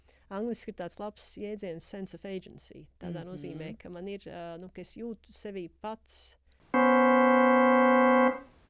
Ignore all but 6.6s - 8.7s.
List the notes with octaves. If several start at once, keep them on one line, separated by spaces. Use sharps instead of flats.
B3 C#4 C5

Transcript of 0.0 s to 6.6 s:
Angliski ir tāds labs jēdziens, sense of agency. Tādā mm -hmm. nozīmē, ka man ir, uh, nu, ka es jūtu sevi pats